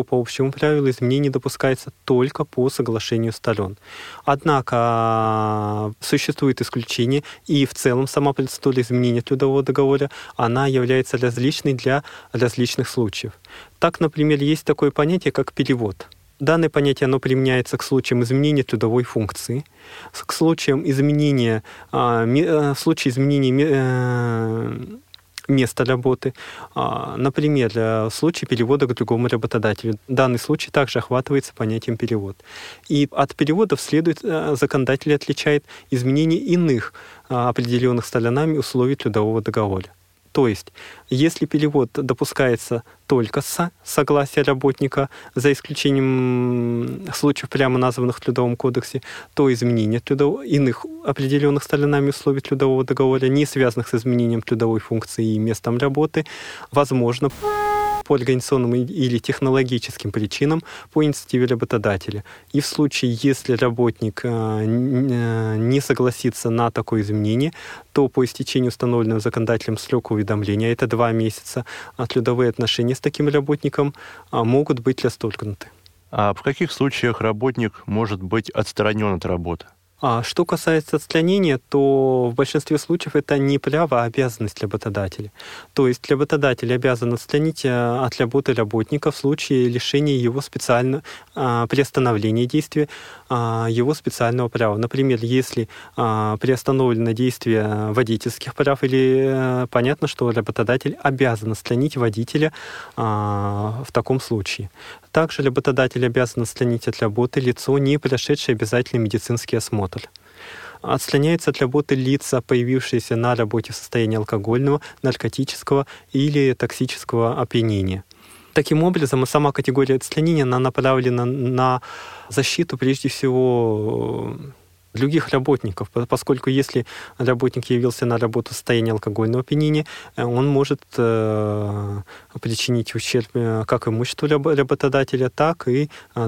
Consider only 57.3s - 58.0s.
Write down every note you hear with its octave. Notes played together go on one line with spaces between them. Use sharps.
G#4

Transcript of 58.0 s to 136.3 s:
по организационным или технологическим причинам по инициативе работодателя. И в случае, если работник э, э, не согласится на такое изменение, то по истечению установленного законодателем срока уведомления, это два месяца, а трудовые отношения с таким работником а, могут быть расторгнуты. А в каких случаях работник может быть отстранен от работы? А что касается отстранения, то в большинстве случаев это не право, а обязанность работодателя. То есть работодатель обязан отстранить э, от работы работника в случае лишения его специально а, приостановления действия а, его специального права. Например, если а, приостановлено действие водительских прав, или а, понятно, что работодатель обязан отстранить водителя в таком случае. Также работодатель обязан отстранить от работы лицо, не прошедшее обязательный медицинский осмотр. Отстраняются от работы лица, появившиеся на работе в состоянии алкогольного, наркотического или токсического опьянения. Таким образом, сама категория отстранения она направлена на защиту прежде всего других работников, поскольку если работник явился на работу в состоянии алкогольного опьянения, э, он может э, причинить ущерб э, как имуществу работодателя, так и э,